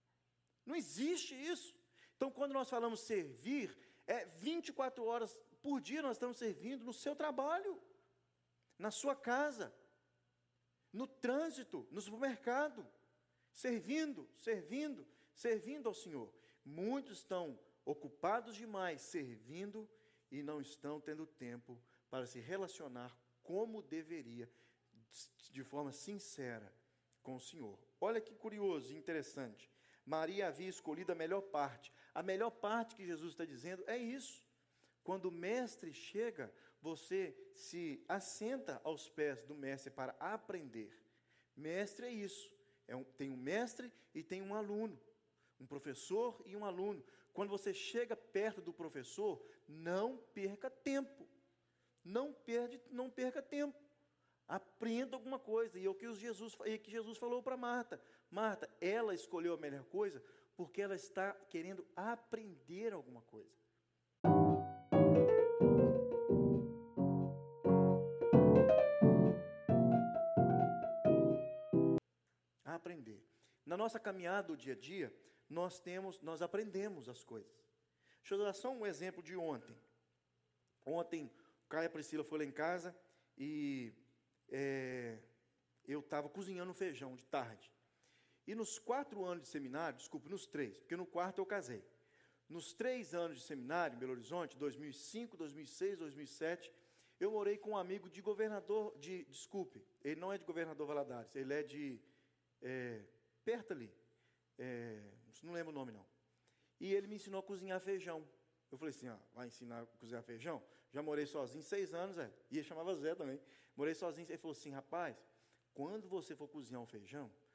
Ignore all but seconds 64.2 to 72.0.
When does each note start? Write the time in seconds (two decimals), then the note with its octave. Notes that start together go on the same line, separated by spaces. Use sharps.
64.24 A1 G2 D#3 F#5
64.92 A1 G2 D#3 C#5
65.15 B4
65.28 A4
65.38 A#4
65.60 F#1 E2 B2 G3 B3 A#4
65.78 C5
65.95 B4
66.11 A#4
66.28 F#1 E2 B2 G3 B3
66.97 F#2 C#3 F#3
67.64 F#2 C#3 F#3 A#4
68.21 A#4
68.33 F1 F2 D3 F#3 A3 B4
68.55 C5
68.69 D#5
68.78 D5
69.01 F1 F2 D3 F#3 A3
69.69 C2 A#2 F3 A#3 E5
69.91 F5
70.14 E5
70.37 C2 A#2 F3 A#3 F5
70.49 F#5
70.59 F5
70.82 E5
71.05 D2 C3 E3 D#5
71.73 C3 E3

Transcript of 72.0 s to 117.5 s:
Aprender. Na nossa caminhada do dia a dia, nós temos, nós aprendemos as coisas. Deixa eu dar só um exemplo de ontem. Ontem, o Caio e a Priscila foram lá em casa e é, eu estava cozinhando feijão de tarde. E nos quatro anos de seminário, desculpe, nos três, porque no quarto eu casei. Nos três anos de seminário em Belo Horizonte, 2005, 2006, 2007, eu morei com um amigo de governador, de, desculpe, ele não é de governador Valadares, ele é de, é, perto ali, é, não lembro o nome não. E ele me ensinou a cozinhar feijão. Eu falei assim, ah, vai ensinar a cozinhar feijão? Já morei sozinho seis anos, é. e ele chamava Zé também. Morei sozinho, ele falou assim, rapaz, quando você for cozinhar um feijão,